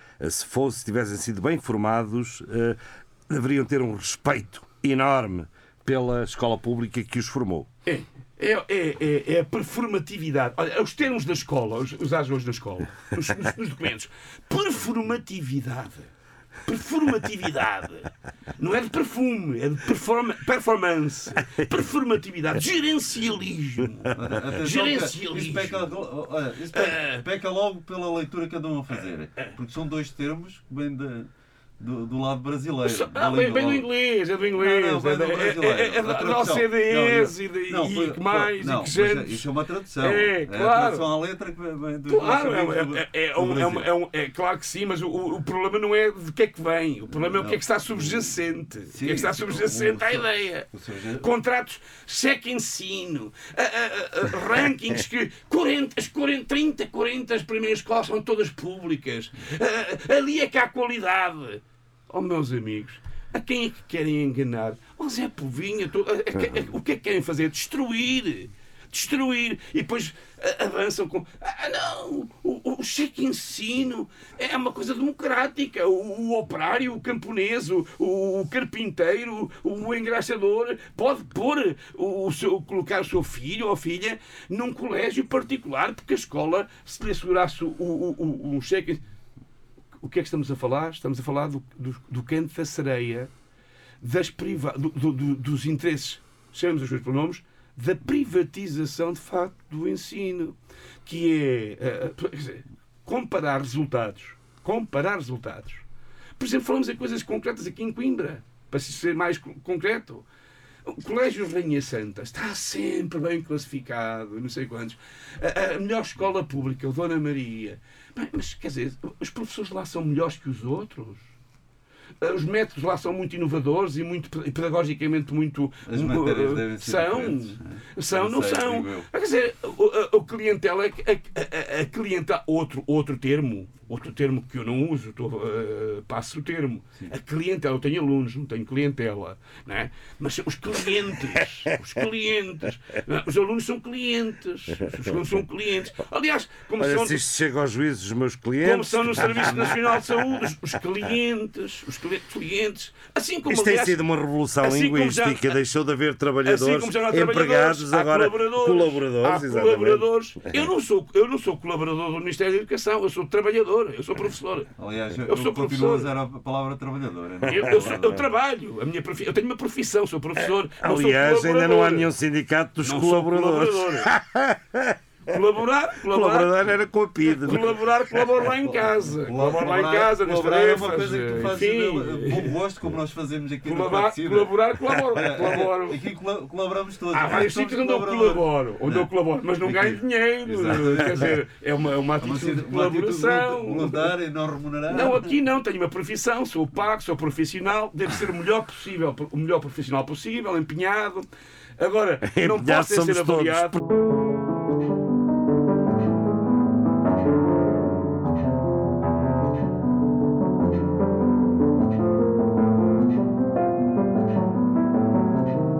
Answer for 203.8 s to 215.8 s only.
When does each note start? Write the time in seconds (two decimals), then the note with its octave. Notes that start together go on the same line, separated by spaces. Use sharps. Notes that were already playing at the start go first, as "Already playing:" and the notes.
Already playing: C#3 E3
203.90 A3
204.09 C#3
204.28 C#3
204.48 E3
204.68 D3
204.88 G3
205.07 B3
205.28 D#4
205.47 D3
205.67 G3
205.86 A2
206.06 E3
206.26 G#3
206.46 B3
206.66 A2
206.85 E3
207.05 F#2
207.25 D3
207.44 F3
207.64 G#3
207.83 F#2
208.03 D3
208.24 E2
208.43 C3
208.64 F3
208.83 E2
209.03 E2
209.22 C3
209.42 D3
209.62 F#3
209.82 B3
210.02 D3
210.21 D3
210.41 F#3
210.60 F2
210.80 D3
210.99 G3
211.20 B3
211.40 F2
211.60 D3
211.79 A2
211.99 F3
212.18 A#3
212.38 A2
212.57 A2
212.78 F3
212.97 B2
213.17 G3
213.37 C4
213.56 F4
213.77 B2
213.97 G3
214.15 A2
214.36 F#3
214.55 B3
214.76 E4
214.94 A2
215.14 F#3
215.34 C3
215.54 D#3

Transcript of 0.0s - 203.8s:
ah, se fosse, se tivessem sido bem formados, ah, deveriam ter um respeito enorme pela escola pública que os formou. É, é, é, é, é a performatividade. Olha, os termos da escola, os usados hoje na escola, nos- nos documentos. Performatividade. Performatividade. Não é de perfume, é de performa- performance. Performatividade. Gerencialismo. Atenção, Gerencialismo. Isso peca, olha, isso peca, peca logo pela leitura que andam a fazer. Porque são dois termos que vêm de- do, do lado brasileiro. Ah, da bem, do inglês, é do inglês. Não, não, vem é, do é, brasileiro. é, é A da. OCDEs e, de, não, e foi- que mais, não, e que mas gente. Isso é uma tradução. É, a claro. tradução à letra que vem dos Claro, é, do- é, é, do é, é é claro que sim, mas o, o problema não é de que é que vem, o problema é o que é que está subjacente. o que é que está subjacente à ideia. Contratos, cheque ensino, a- a- a- rankings que 40, as 40, 30, 40 as primeiras escolas são todas públicas. A- ali é que há qualidade. Oh, meus amigos, a quem é que querem enganar? Oh, Zé Povinha, a- a- a- o que é que querem fazer? Destruir. Destruir. E depois ah, avançam com. Ah, não! O, o cheque ensino é uma coisa democrática. O, o operário, o camponês, o, o carpinteiro, o engraxador pode pôr o, o seu, colocar o seu filho ou filha num colégio particular porque a escola, se lhe assegurasse o, o, o, um cheque. O que é que estamos a falar? Estamos a falar do, do, do canto da sereia, das priva do- do- do- dos interesses, chamemos os seus pronomes, da privatização de facto do ensino, que é dizer, comparar resultados. Comparar resultados. Por exemplo, falamos em coisas concretas aqui em Coimbra, para se ser mais co- concreto. O Colégio Rainha Santa está sempre bem classificado, não sei quantos. A, a melhor escola pública, o Dona Maria. Bem, mas quer dizer, os professores lá são melhores que os outros? Ah, Os métodos lá são muito inovadores e muito e pedagogicamente muito. As ah, devem ser são. é? São, não Não sei, são. eu. Quer dizer, o, a- o clientela, a, a, a- a clientela, outro, outro termo, outro termo que eu não uso, estou, ah, passo o termo. A clientela, eu tenho alunos, não tenho clientela, não é? mas são os clientes, os clientes. É? Os alunos são clientes, os alunos são clientes. Aliás, como Olha, são. se isto chega aos juízes, os meus Como clientes. são no Serviço Nacional de Saúde, os- os clientes, os cli- clientes, assim como Isto tem aliás, sido uma revolução assim linguística, já- deixou de haver assim trabalhadores, como já não há empregados, agora colaboradores, colaboradores, colaboradores. Eu não sou, eu não sou colaborador do Ministério da Educação, eu sou trabalhador, eu sou professor. Aliás, eu, Eu sou continuo professor. a usar a palavra trabalhadora. não é? Eu, eu, sou- eu trabalho, a minha profi- eu tenho uma profissão, sou professor. não sou Aliás, ainda não há nenhum sindicato dos Não sou colaboradores. Colaborar, colaborar, Colaborador era com a PID. colaborar, colaboro lá em casa. Colaboro lá em casa, nas Colaborar é tarefas. uma coisa que tu fazes enfim. bom gosto, como nós fazemos aqui no Colaborar, Participa. colaborar, colaboro. É, colaboro. Aqui colaboramos todos. Há vários Somos sítios onde eu colaboro, onde eu colaboro, mas não ganho dinheiro. Exato. Quer dizer, é uma, uma É uma atitude de colaboração. voluntária, não remunerada. Não, aqui não, tenho uma profissão, sou pago, sou profissional, devo ser o melhor possível, o melhor profissional possível, empenhado. Agora, não posso ser todos, avaliado.